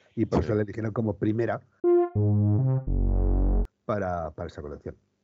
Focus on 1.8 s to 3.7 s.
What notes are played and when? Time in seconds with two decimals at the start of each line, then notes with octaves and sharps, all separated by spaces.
1.84 F4
2.15 G#2
2.58 C3
2.87 F#1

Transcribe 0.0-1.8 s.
Y por eso la eligieron como primera